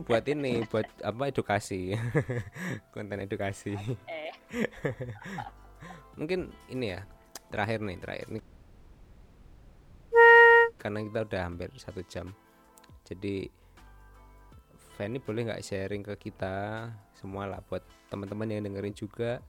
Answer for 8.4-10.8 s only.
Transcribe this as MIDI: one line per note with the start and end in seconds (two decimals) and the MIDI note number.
10.13 10.63 70